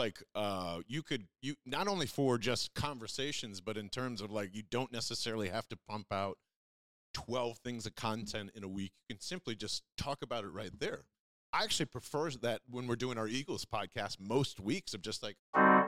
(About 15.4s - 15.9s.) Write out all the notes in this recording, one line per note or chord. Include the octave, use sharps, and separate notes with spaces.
D3 G3 C4 D#4 F#4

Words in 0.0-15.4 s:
like uh, you could you not only for just conversations, but in terms of like you don't necessarily have to pump out twelve things of content in a week. You can simply just talk about it right there. I actually prefer that when we're doing our Eagles podcast most weeks of just like,